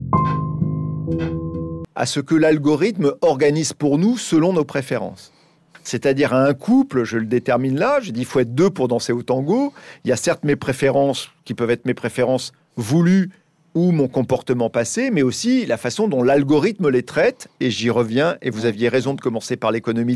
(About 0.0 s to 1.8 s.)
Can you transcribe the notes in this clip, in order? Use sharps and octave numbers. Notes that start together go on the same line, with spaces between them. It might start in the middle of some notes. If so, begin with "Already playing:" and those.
Already playing: F1
G#1 C6
G#1
E2
E2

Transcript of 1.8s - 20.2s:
à ce que l'algorithme organise pour nous selon nos préférences c'est-à-dire à un couple, je le détermine là, je dis il faut être deux pour danser au tango. Il y a certes mes préférences qui peuvent être mes préférences voulues ou mon comportement passé, mais aussi la façon dont l'algorithme les traite, et j'y reviens, et vous aviez raison de commencer par l'économie